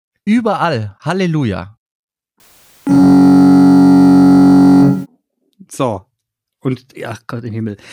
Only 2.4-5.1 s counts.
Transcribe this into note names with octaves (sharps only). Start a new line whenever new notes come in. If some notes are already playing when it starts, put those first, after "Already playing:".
C#3 F#3 C#4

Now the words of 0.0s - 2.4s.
Überall. Halleluja.